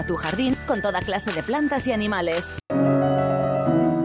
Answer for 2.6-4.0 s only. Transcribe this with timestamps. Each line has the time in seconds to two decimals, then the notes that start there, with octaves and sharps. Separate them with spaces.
2.70 C#3 F#3 C#4 D#5
2.86 E5
3.02 F#5
3.18 E5
3.30 E5
3.43 D#5
3.55 E5
3.66 E3 B3 D#4 F#5